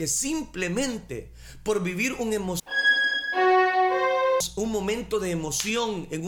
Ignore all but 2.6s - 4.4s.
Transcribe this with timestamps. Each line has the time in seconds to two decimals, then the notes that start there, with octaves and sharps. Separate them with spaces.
2.72 G#6
3.36 F#4
3.91 C5